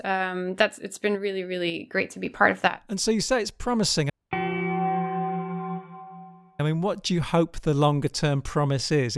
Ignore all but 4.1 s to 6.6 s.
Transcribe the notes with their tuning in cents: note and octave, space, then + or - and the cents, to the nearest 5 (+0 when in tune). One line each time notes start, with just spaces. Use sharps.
F3 +0 F#4 +45